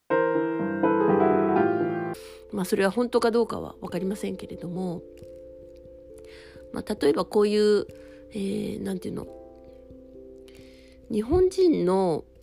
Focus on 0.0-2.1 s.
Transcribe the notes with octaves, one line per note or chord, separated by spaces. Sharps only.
E3 A#4 C5
E3
G2
E3 A4 B4
G#4
G2 G4
E4 F#4
E3
F#4
A2 F4 G4
E3